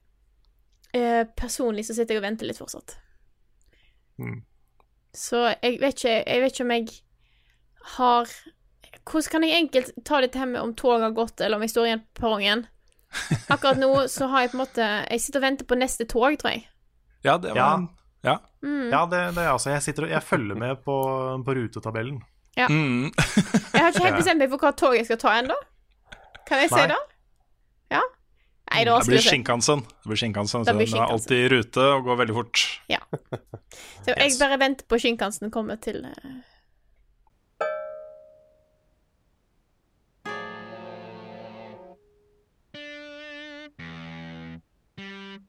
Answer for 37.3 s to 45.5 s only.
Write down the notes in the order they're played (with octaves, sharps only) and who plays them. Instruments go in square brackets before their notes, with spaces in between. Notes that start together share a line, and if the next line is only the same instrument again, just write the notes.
[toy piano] A#4 C#5 D#5 G#5 D#6
[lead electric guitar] A2 [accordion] F3 F#3 [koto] G#4 D5
[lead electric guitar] D4
E2
G3